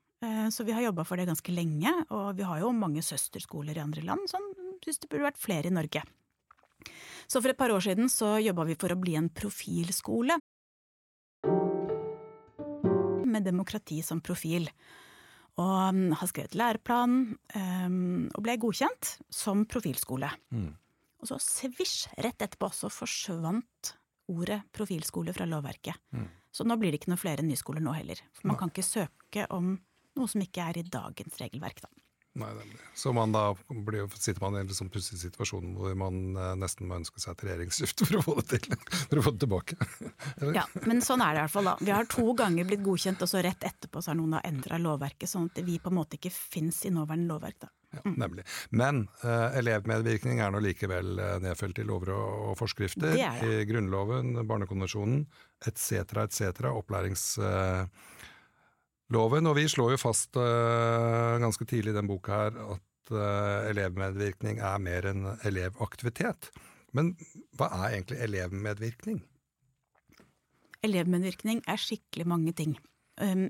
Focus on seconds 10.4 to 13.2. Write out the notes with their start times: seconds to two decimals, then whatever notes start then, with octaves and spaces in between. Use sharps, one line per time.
11.44 D#3 F3 F#3 G4 A4
11.89 A4
12.59 D4
12.84 G#2 F#3 F4 G4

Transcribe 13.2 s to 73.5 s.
med demokrati som profil. Og har skrevet læreplan, og ble godkjent som profilskole. Mm. Og så svisj, rett etterpå så forsvant ordet profilskole fra lovverket. Mm. Så nå blir det ikke noen flere nyskoler nå heller. For man kan ikke søke om noe som ikke er i dagens regelverk, da. Nei, nemlig. Så man da blir, sitter man i en liksom pussig situasjon hvor man eh, nesten må ønske seg et regjeringsskifte for å få det til, for å få det tilbake. ja, men sånn er det i hvert fall da. Vi har to ganger blitt godkjent, og så rett etterpå så har noen endra lovverket, sånn at vi på en måte ikke fins i nåværende lovverk. da. Ja, nemlig. Men uh, elevmedvirkning er nå likevel uh, nedfelt i lover og, og forskrifter. Det det. I Grunnloven, Barnekonvensjonen etc., etc., opplærings... Uh, og vi slår jo fast ganske tidlig i den boka her at elevmedvirkning er mer enn elevaktivitet. Men hva er egentlig elevmedvirkning? Elevmedvirkning er skikkelig mange ting. Um,